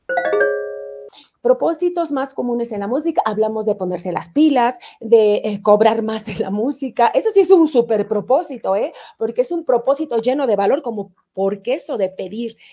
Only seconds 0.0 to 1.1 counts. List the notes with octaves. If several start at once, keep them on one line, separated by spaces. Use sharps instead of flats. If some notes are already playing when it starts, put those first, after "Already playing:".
C5
F5
D#5
G#4
C#5